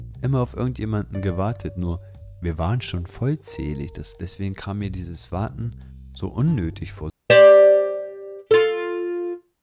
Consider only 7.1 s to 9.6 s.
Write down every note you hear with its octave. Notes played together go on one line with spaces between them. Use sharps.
G4 C5 D5
F4 A4